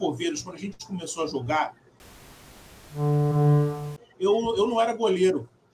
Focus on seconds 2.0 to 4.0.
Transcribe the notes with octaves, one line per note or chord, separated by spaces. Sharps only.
D3
D3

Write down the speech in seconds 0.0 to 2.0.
Poveiros, quando a gente começou a jogar,